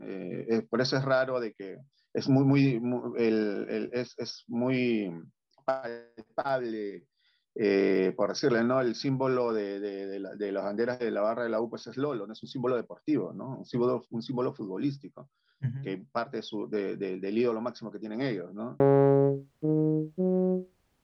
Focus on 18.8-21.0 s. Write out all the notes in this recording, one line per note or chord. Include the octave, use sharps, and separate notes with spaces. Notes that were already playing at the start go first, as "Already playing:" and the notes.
Already playing: C#3
D#3
F#3